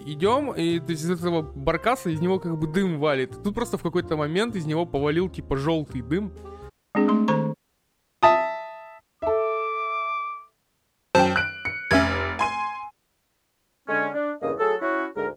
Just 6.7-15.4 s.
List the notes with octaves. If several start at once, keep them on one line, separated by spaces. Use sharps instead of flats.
G#3 C4 D4 G#4
A3 C6
D#3 C5 A#5 C#6
E5 A5 D#6
A4 E5 D6
F#2 C5 G5 A5
F#6 D7
C#7
F1 C#4 E5 G#6
G#5 C6 D#7
D3 G#3 C#4
D4
E2 G2 C#3 A#3 D#5
F#3 A3 G#4 A4
C#4 E4 F#4
D2 G#2 A#4